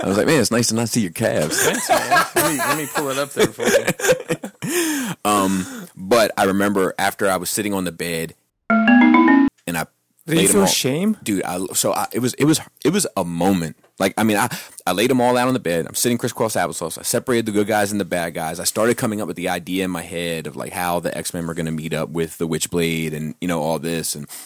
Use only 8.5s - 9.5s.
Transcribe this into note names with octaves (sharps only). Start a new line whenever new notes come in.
A3
B3
D#4
E4
C#4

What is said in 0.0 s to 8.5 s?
I was like, man, it's nice to not see your calves. Thanks, man. Let me, let me pull it up there for you. Um, but I remember after I was sitting on the bed